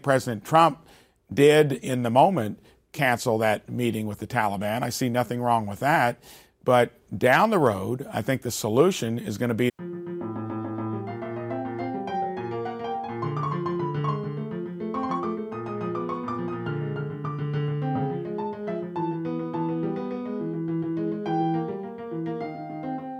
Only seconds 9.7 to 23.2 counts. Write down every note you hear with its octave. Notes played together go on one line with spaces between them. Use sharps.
F3
F3
F3
A2
A2
A2
A2
A2
G3
A#2 F5
A#2 E5
A#2 D#5
C4 E5
A#2
C4 F5
G3
F#3 G5
F#3
A#2 G#5
A#3
A#3 F#5
A#3 G5
A#3
G#5
A#2
D3 C6
D3 D6
C#6
F3 C6
F3 C6
D3 B5
D3
C#6
G#3 C6
D3
A3
F3
F3
A3
C4 C#6
C6
F3 C#6
A3 D6
A3
A#2 D#6
G#3 D#6
F3 D#6
B3 D6
B3 C#6
A#2 D6
F3
D#6
A#2
D3 F6
G#3
D3 F6
D3
D3 D6
D3
D3
D3
C4
C#3
F3
G#3
G#3 A5
G#3
F3 E5
F3
E3 A5
E3
B3
B3
E3 A5
B3
G3
B3
B3
G#3
E3
E3
E3
E3
G#3
G#3
E3 G5
E3
A#3
G3
A#3
A#3
E3
A#3
D#3 F5
D#3
D#3
C4
C4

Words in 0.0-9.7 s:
President Trump did, in the moment, cancel that meeting with the Taliban. I see nothing wrong with that. But down the road, I think the solution is going to be